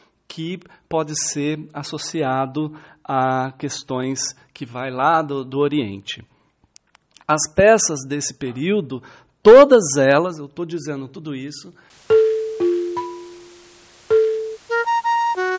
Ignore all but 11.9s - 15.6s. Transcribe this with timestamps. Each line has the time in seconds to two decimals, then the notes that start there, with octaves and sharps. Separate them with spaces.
12.10 A4
12.60 F4
12.97 B5
14.10 A4
14.70 A#4
14.86 A#5
15.04 A#5
15.36 F#4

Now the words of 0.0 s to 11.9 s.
que pode ser associado a questões que vai lá do, do Oriente. As peças desse período, todas elas, eu estou dizendo tudo isso,